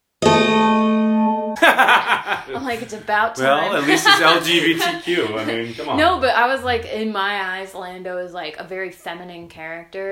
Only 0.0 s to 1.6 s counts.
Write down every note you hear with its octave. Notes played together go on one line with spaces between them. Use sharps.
A3 D#5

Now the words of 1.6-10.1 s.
I'm like, it's about time. Well, at least it's LGBTQ. I mean, come on. No, but I was like, in my eyes, Lando is like a very feminine character,